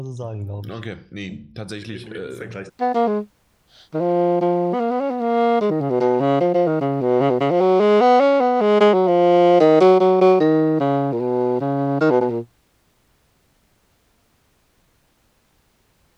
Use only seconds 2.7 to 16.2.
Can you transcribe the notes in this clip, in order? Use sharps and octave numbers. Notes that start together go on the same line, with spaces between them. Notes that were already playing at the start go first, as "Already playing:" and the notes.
B3
A#3
G#3
D#3
F3
F3
B3
A#3
B3
C#4
B3
A#3
G#3
D#3
C#3
B2
B2
C#3
F3
F3
D#3
C#3
B2
C#3
B2
C#3
F3
F#3
G#3
B3
C#4
B3
G#3
G#3
F#3
F3
D#3
F#3
F#3
F#3
D#3
C#3
A#2
B2
C#3
D#3
B2
B2
A#2